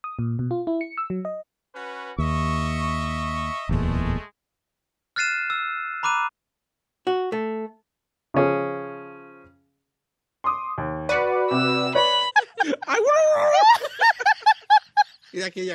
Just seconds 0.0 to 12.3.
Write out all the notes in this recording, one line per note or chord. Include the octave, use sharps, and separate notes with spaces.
D#6
A#2
B2
F4
E4
C#7
E6
F#3
D#5
C#4 F#4 B4
D#2 D#5 E5 C#6
D1 E2 A#2 G#3 A3
F6 F#6 A6 C7 D#7 E7
E6
A#5 B5 D6 F#6 D#7
F#4
A3
C#3 F3 C#4 G#4
C6 D6 D#6
D#2
F#4 B4 D5 C#7 D#7
C3 E6
B4 C#5 D5 B5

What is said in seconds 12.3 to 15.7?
Ay, Y aquí ya.